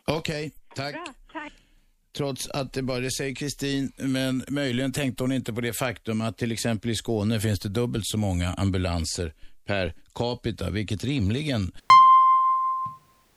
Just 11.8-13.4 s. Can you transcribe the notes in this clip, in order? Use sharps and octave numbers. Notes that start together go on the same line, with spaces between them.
C6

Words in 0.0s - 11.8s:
Okej, tack. Bra, tack. Trots att det bara det säger Kristin, men möjligen tänkte hon inte på det faktum att till exempel i Skåne finns det dubbelt så många ambulanser per capita, vilket rimligen